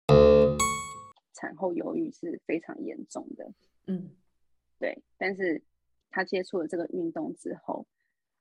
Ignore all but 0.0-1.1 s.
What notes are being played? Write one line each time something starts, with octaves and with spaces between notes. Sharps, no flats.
D2
C#6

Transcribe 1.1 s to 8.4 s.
产后忧郁，是非常严重的。嗯，对。但是他接触了这个运动之后，